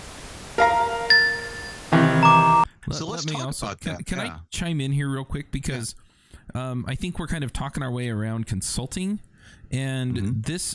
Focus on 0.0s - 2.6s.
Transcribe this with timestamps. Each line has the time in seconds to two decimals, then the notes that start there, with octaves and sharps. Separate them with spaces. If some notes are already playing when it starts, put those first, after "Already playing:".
0.58 A#4 F5 A#5
1.10 A6
1.92 C3 D#3 E3
2.23 A#5 D6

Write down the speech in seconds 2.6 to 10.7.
Let, so let's let me also can, can yeah. i chime in here real quick? Because yeah. um, i think we're kind of talking our way around consulting and mm-hmm. this